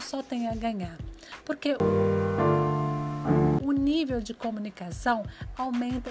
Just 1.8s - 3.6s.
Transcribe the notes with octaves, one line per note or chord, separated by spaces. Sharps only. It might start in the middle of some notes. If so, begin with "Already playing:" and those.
Already playing: G2 D#3 G3 A#3 F4
D3 A3 D4 F4
D2 D3 F3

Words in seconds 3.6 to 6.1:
o nível de comunicação aumenta